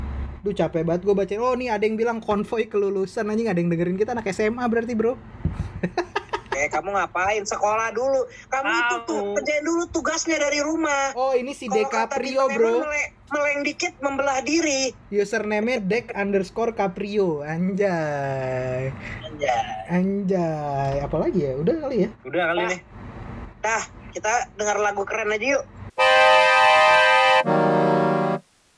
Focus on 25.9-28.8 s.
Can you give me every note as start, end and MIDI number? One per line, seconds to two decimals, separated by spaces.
25.99 27.40 72
25.99 27.40 75
25.99 27.40 79
25.99 27.40 81
25.99 27.40 83
27.45 28.35 51
27.45 28.35 54
27.45 28.35 55
27.45 28.35 58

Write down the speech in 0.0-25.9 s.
Duh capek banget gue baca. Oh nih ada yang bilang konvoy kelulusan anjing ada yang dengerin kita anak SMA berarti bro. Eh kamu ngapain? Sekolah dulu. Kamu itu tuh kerjain dulu tugasnya dari rumah. Oh ini si kata DeCaprio Dita bro. Meleng, meleng dikit membelah diri. Username-nya Dek underscore Caprio Anjay Anjay. Anjay Apalagi ya? Udah kali ya? Udah kali nih. Dah, kita dengar lagu keren aja yuk.